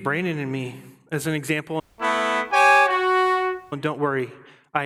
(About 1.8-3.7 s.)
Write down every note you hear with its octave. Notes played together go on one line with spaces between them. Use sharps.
A3 B3 E4
G4 C#5 G#5
F#4